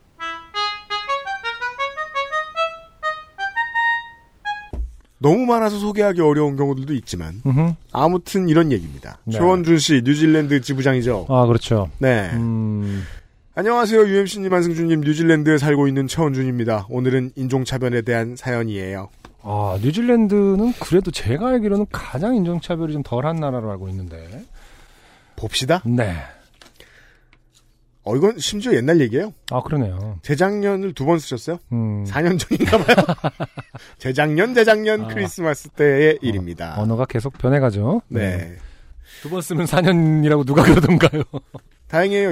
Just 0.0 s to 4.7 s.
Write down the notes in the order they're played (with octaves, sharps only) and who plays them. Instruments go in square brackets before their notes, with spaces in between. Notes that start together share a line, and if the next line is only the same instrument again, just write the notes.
[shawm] E4
G#4
G#4
C#5
G5
A#4
B4
C#5
D#5
C#5
D#5
E5
D#5
G5
A#5
A#5
G#5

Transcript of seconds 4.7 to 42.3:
너무 많아서 소개하기 어려운 경우들도 있지만 음흠. 아무튼 이런 얘기입니다. 네. 최원준 씨 뉴질랜드 지부장이죠. 아 그렇죠. 네. 음. 안녕하세요. UMC님, 안승준님, 뉴질랜드에 살고 있는 최원준입니다. 오늘은 인종차별에 대한 사연이에요. 아 뉴질랜드는 그래도 제가 알기로는 가장 인종차별이 좀 덜한 나라로 알고 있는데. 봅시다. 네. 어, 이건 심지어 옛날 얘기예요. 아 그러네요. 재작년을 두 번 쓰셨어요? 음. 4년 전인가 봐요. 재작년, 재작년 아. 크리스마스 때의 일입니다. 언어가 계속 변해가죠. 네. 두번 쓰면 4년이라고 누가 그러던가요? 다행이에요.